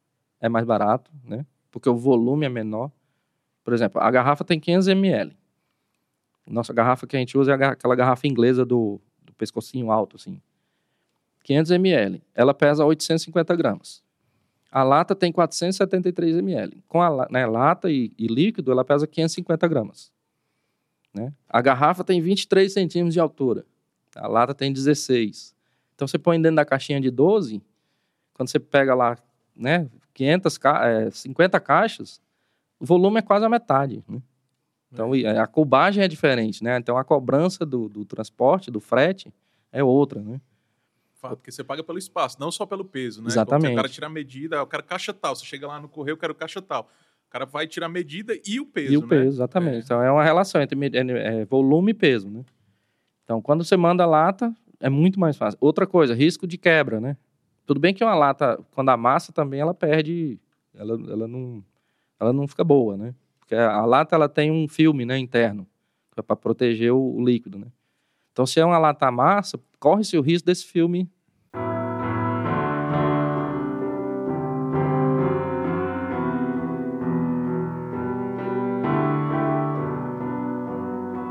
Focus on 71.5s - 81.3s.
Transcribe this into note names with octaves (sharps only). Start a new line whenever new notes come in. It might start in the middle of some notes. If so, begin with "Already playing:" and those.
A2 F#3 B3 E4
A2 F#3 B3 E4
D2 D3 A3 D4 F#4
D2 D3 A3 D4 F#4
C3 G3 D4
C3 G3 D4
D2 C3 G3 C4 G4
D2 C3 G3 C4 G4
F#2 F#3 C4 F#4
F#2 F#3 C4 F#4
C3 E3 B3 F#4
C3 E3 B3 F#4
E2 B2 F#3 B3
E2 B2 F#3 B3
B2 G3 B3
B2 G3 B3
D3 A3 E4 G4
D3 A3 E4 G4
B2 F#3 B3 D4
B2 F#3 B3 D4
G2 F#3 B3 F#4
F#3 B3 F#4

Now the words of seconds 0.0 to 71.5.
é mais barato, né? Porque o volume é menor. Por exemplo, a garrafa tem 500 ml. Nossa garrafa que a gente usa é aquela garrafa inglesa do, do pescocinho alto, assim. 500 ml. Ela pesa 850 gramas. A lata tem 473 ml. Com a né, lata e, e líquido, ela pesa 550 gramas. Né? A garrafa tem 23 centímetros de altura. A lata tem 16. Então, você põe dentro da caixinha de 12, quando você pega lá, né, 500, ca- é, 50 caixas, o volume é quase a metade. Né? Então, e a cobagem é diferente, né? Então, a cobrança do, do transporte, do frete, é outra, né? Fato, porque você paga pelo espaço, não só pelo peso, né? Exatamente. Como o cara tira a medida, eu quero caixa tal. Você chega lá no correio, eu quero caixa tal. O cara vai tirar a medida e o peso, e o né? peso, exatamente. Então, é uma relação entre é, é, volume e peso, né? Então, quando você manda lata, é muito mais fácil. Outra coisa, risco de quebra, né? Tudo bem que uma lata, quando amassa também, ela perde, ela, ela, não, ela não fica boa, né? Porque a lata, ela tem um filme, né, interno, para proteger o, o líquido, né? Então, se é uma lata massa, corre-se o risco desse filme